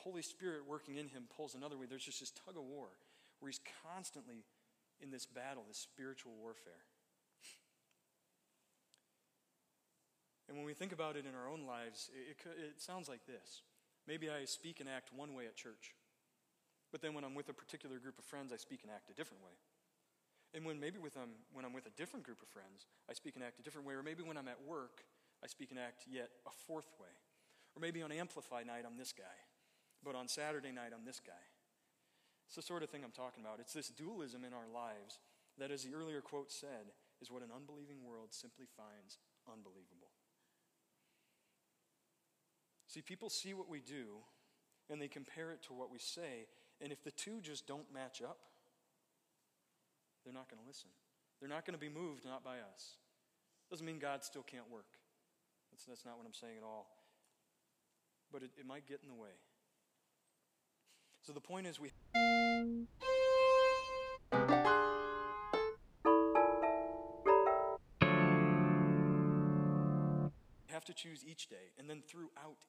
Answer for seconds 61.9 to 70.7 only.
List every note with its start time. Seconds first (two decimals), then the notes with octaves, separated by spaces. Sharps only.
62.15 A#3 F5
63.02 C5
64.32 C3 G#3 B3
64.48 D4 G4 F#5
64.65 G#4 C6 F#6
65.53 A4
66.05 E4 A4 D5 B5 C#6
66.35 F4 A#4 B4 D5 G#5 A5
66.62 B4 E5 A5
67.26 G4 A4 C#5 D5 A#5 B5
67.46 A#4 B4 E5 G5
68.02 D3 F3 F#3 A3 C#5